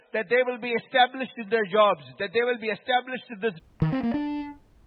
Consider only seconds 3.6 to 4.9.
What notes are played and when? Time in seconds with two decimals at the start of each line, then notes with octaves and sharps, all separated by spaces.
3.82 D#3
3.92 C4
4.03 A#3
4.14 D4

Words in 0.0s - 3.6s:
that they will be established in their jobs, that they will be established in this